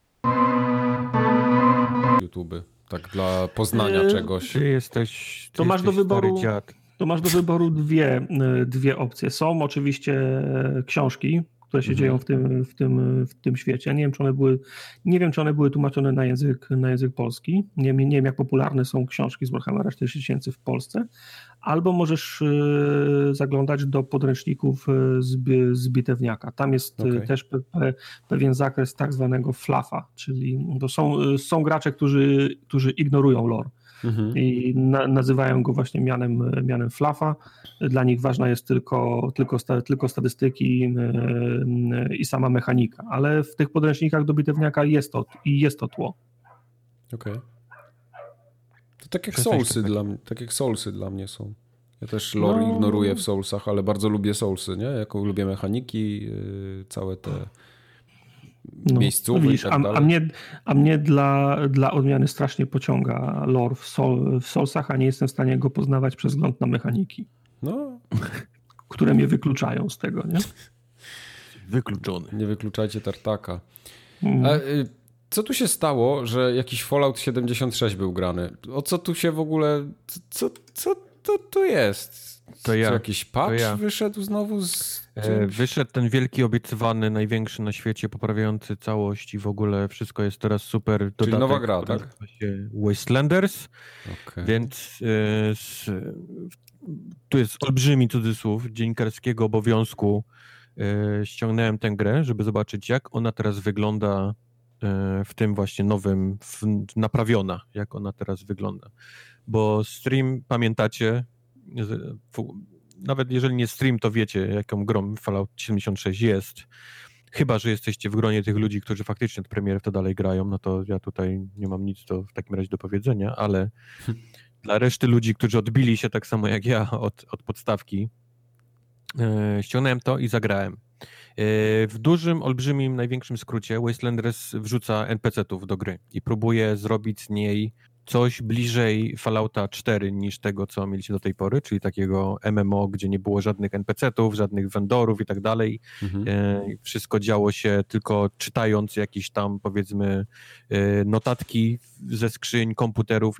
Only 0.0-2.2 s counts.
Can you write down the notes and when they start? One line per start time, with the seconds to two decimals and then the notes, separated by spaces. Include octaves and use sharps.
0.24 B2 C4
1.13 B2 A3
1.51 B3
1.59 C4
1.95 B3
2.03 B2 C4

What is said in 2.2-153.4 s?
YouTube. Tak dla poznania yy, czegoś. Ty jesteś. Ty to masz do wyboru. To masz do wyboru dwie, y, dwie opcje. Są oczywiście książki, które się mhm. dzieją w tym, w, tym, w tym świecie. Nie wiem, czy one były, nie wiem, czy one były tłumaczone na język, na język polski. Nie, nie wiem, jak popularne są książki z Warhammera 40 tysięcy w Polsce. Albo możesz y, zaglądać do podręczników z, z bitewniaka. Tam jest y, okay. też pe, pe, pewien zakres tak zwanego flafa, czyli to są, są gracze, którzy, którzy ignorują lore mhm. i na, nazywają go właśnie mianem, mianem flafa. Dla nich ważna jest tylko, tylko, sta, tylko statystyki yy, i sama mechanika, ale w tych podręcznikach do bitewniaka jest to, i jest to tło. Okej. Okay. To tak jak Soulsy dla mnie, tak jak Soulsy dla mnie są. Ja też lore no. ignoruję w Soulsach, ale bardzo lubię Soulsy, nie? Jako lubię mechaniki, yy, całe te no, miejscówek widzisz, tak a, a, mnie, a mnie dla, dla odmiany strasznie pociąga lore w, sol, w Soulsach, a nie jestem w stanie go poznawać przez wzgląd na mechaniki. No. Które mnie wykluczają z tego, nie? Wykluczony. Nie wykluczajcie tartaka. Mm. A, y, co tu się stało, że jakiś Fallout 76 był grany? O co tu się w ogóle... Co, co to tu jest? To ja. Co, jakiś patch ja. wyszedł znowu z... E, wyszedł ten wielki, obiecywany, największy na świecie, poprawiający całość i w ogóle wszystko jest teraz super. Dodatek, Czyli nowa gra, tak? Wastelanders, okay. więc e, z, tu jest olbrzymi cudzysłów dziennikarskiego obowiązku. E, ściągnąłem tę grę, żeby zobaczyć, jak ona teraz wygląda e, w tym właśnie nowym, w, naprawiona, jak ona teraz wygląda. Bo stream, pamiętacie, nawet jeżeli nie stream, to wiecie, jaką grą Fallout 76 jest. Chyba, że jesteście w gronie tych ludzi, którzy faktycznie od premiery w to dalej grają, no to ja tutaj nie mam nic do, w takim razie do powiedzenia, ale dla reszty ludzi, którzy odbili się tak samo jak ja od, od podstawki, e, ściągnąłem to i zagrałem. E, w dużym, olbrzymim, największym skrócie Wastelanders wrzuca NPC-ów do gry i próbuje zrobić z niej coś bliżej Fallouta 4 niż tego, co mieliście do tej pory, czyli takiego MMO, gdzie nie było żadnych NPC-ów, żadnych vendorów i tak dalej. Mhm. E, wszystko działo się tylko czytając jakieś tam, powiedzmy, e, notatki ze skrzyń, komputerów